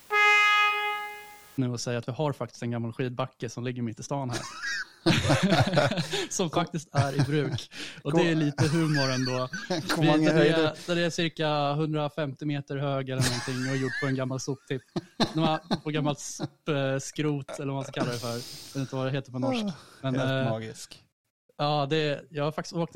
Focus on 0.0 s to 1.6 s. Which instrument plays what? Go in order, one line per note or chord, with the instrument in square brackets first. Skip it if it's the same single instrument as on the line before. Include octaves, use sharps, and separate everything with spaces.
[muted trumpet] G#4